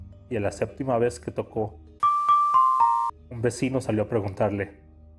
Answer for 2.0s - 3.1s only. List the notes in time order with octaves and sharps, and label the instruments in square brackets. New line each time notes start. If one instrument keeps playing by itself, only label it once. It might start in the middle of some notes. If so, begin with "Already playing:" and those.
[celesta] D6
D6
C6
A#5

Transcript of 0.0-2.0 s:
y a la séptima vez que tocó,